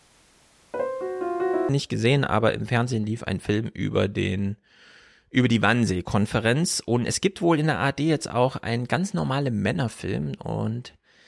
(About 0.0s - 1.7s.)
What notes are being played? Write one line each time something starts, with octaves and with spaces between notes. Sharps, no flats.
B4
C5
F#4
F4
F#4
E4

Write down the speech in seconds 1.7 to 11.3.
nicht gesehen, aber im Fernsehen lief ein Film über den über die Wannsee-Konferenz. Und es gibt wohl in der ARD jetzt auch einen ganz normalen Männerfilm. Und